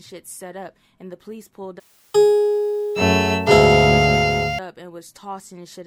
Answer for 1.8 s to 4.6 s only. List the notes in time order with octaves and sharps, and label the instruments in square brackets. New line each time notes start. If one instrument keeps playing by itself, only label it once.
[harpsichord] G#4
[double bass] F#2 [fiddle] A3 E6
[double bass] D2 [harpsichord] G#2 B2 E4 [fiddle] F5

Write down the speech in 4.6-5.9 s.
up and was tossing the shit